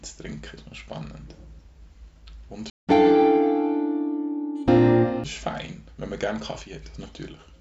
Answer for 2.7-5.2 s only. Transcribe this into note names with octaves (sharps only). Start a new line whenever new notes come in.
C#4 D4 E4 A4 F5 G5
A#2 A#3 C4 D4 F4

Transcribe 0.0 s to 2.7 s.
zu trinken. Ist noch spannend. Und